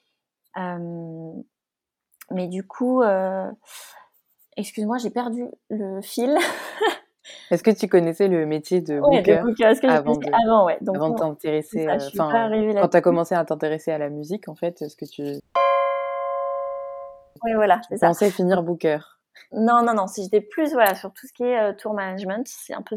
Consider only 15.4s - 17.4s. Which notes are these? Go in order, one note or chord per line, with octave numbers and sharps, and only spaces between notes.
C#5 F5 C6